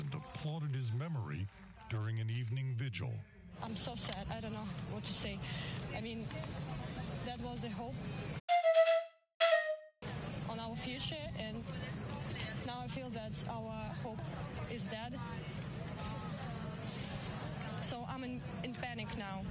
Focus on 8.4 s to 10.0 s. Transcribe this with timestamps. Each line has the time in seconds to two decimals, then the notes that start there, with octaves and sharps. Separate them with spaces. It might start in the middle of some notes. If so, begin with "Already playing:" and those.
8.49 F5
8.63 E5
8.74 E5
8.86 E5
9.40 E5
9.52 D#5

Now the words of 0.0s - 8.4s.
and applauded his memory during an evening vigil. I'm so sad. I don't know what to say. I mean, that was the hope